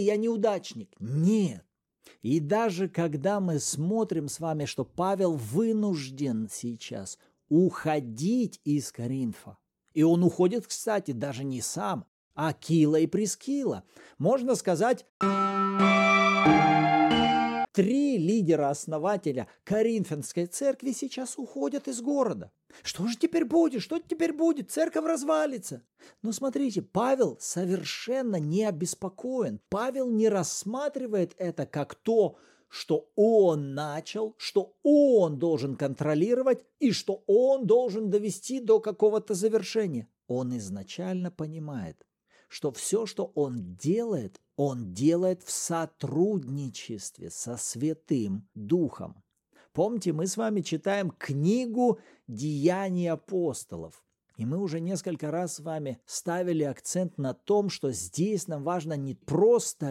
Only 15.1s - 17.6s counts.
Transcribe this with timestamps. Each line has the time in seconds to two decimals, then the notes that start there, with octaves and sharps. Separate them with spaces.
15.21 G3 E6
15.79 G3 E5 D6
16.45 D#3 F5 G5 G#5
17.11 A#3 G5 F#7